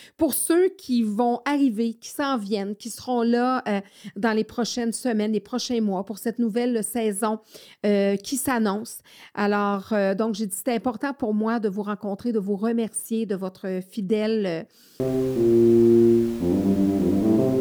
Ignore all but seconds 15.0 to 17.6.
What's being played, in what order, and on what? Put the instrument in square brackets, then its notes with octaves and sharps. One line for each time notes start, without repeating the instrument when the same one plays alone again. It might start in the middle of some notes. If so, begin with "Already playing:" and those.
Already playing: [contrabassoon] C3
A#2
F2
G2
G2
G2
G2
F2
G2
A2
C3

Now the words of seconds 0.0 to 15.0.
pour ceux qui vont arriver, qui s'en viennent, qui seront là euh, dans les prochaines semaines, les prochains mois pour cette nouvelle saison qui s'annonce. Alors alors, euh, donc, j'ai dit, c'était important pour moi de vous rencontrer, de vous remercier de votre fidèle